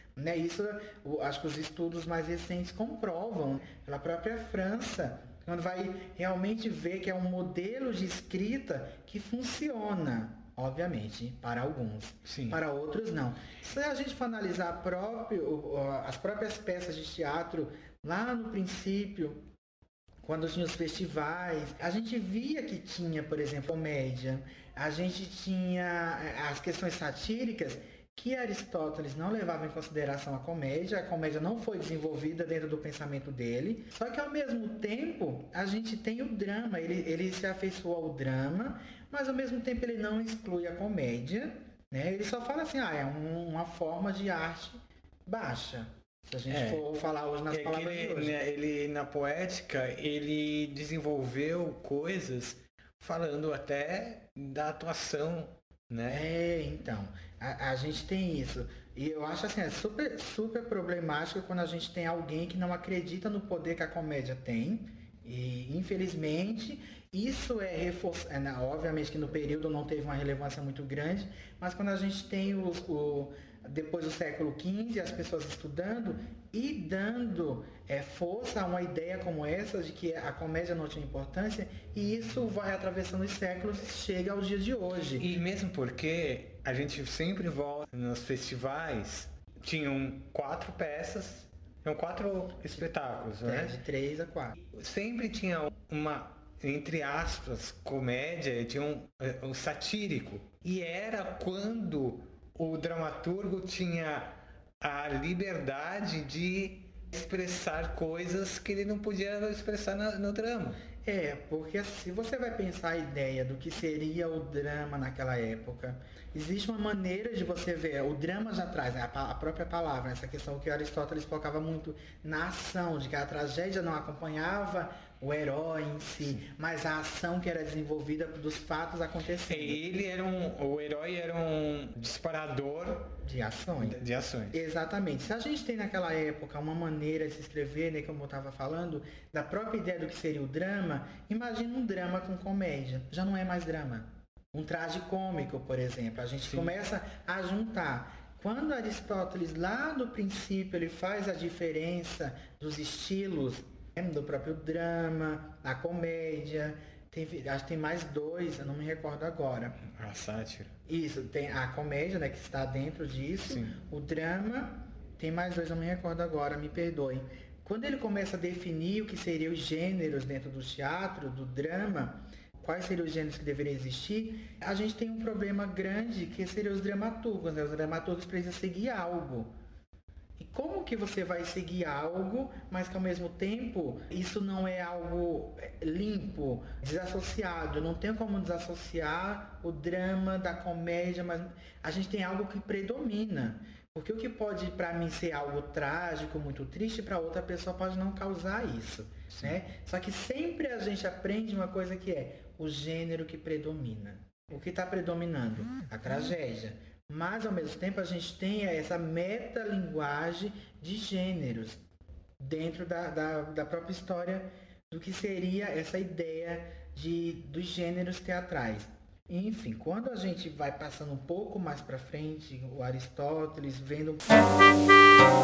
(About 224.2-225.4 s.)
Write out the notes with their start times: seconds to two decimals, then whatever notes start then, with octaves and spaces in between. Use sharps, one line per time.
224.30 G2 F#3 A3 A#3 D4
224.60 G4
224.89 G4
225.18 C3 F#3 C4 D#4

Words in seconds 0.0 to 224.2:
Né? Isso acho que os estudos mais recentes comprovam. Pela própria França, quando vai realmente ver que é um modelo de escrita que funciona obviamente, para alguns. Sim. Para outros, não. Se a gente for analisar próprio, as próprias peças de teatro lá no princípio, quando tinha os festivais, a gente via que tinha, por exemplo, comédia, a gente tinha eh, as questões satíricas que Aristóteles não levava em consideração a comédia, a comédia não foi desenvolvida dentro do pensamento dele, só que ao mesmo tempo a gente tem o drama, ele, ele se afeiçoa ao drama, mas ao mesmo tempo ele não exclui a comédia, né? ele só fala assim, ah, é um, uma forma de arte baixa. Se a gente é, for falar hoje nas é palavras ele, de hoje. Né, ele, na poética, ele desenvolveu coisas falando até da atuação né? É, então, a, a, gente tem isso. E eu acho assim, é super, super problemático quando a gente tem alguém que não acredita no poder que a comédia tem. E infelizmente isso é reforçado. É, né, obviamente que no período não teve uma relevância muito grande, mas quando a gente tem o, o depois do século XV, as pessoas estudando e dando é, força a uma ideia como essa de que a comédia não tinha importância, e isso vai atravessando os séculos e chega ao dia de hoje. E mesmo porque a gente sempre volta nos festivais, tinham quatro peças, tinham quatro espetáculos, né? É, de três a quatro. Sempre tinha uma entre aspas, comédia, tinha um, um satírico. E era quando o dramaturgo tinha a liberdade de expressar coisas que ele não podia expressar no drama. É, porque se você vai pensar a ideia do que seria o drama naquela época, existe uma maneira de você ver, o drama já traz né, a, própria palavra, essa questão que Aristóteles colocava muito na ação, de que a tragédia não acompanhava o herói em si, mas a ação que era desenvolvida dos fatos acontecendo. Ele era um, o herói era um disparador de ações. De ações. Exatamente. Se a gente tem naquela época uma maneira de se escrever, né, como eu estava falando, da própria ideia do que seria o drama, imagina um drama com comédia. Já não é mais drama. Um traje cômico, por exemplo. A gente Sim. começa a juntar quando Aristóteles, lá no princípio, ele faz a diferença dos estilos do próprio drama, a comédia. Tem, acho que tem mais dois, eu não me recordo agora. A sátira. Isso, tem a comédia, né, que está dentro disso. Sim. O drama, tem mais dois, eu não me recordo agora, me perdoem. Quando ele começa a definir o que seriam os gêneros dentro do teatro, do drama, quais seriam os gêneros que deveriam existir, a gente tem um problema grande que seriam os dramaturgos. Né? Os dramaturgos precisam seguir algo. E como que você vai seguir algo, mas que ao mesmo tempo isso não é algo é, limpo, desassociado? Não tem como desassociar o drama da comédia, mas a gente tem algo que predomina. Porque o que pode para mim ser algo trágico, muito triste, para outra pessoa pode não causar isso, né? Só que sempre a gente aprende uma coisa que é o gênero que predomina. O que está predominando? A tragédia. Mas ao mesmo tempo a gente tem essa metalinguagem de gêneros dentro da, da, da própria história do que seria essa ideia de, dos gêneros teatrais. Enfim, quando a gente vai passando um pouco mais para frente, o Aristóteles, vendo um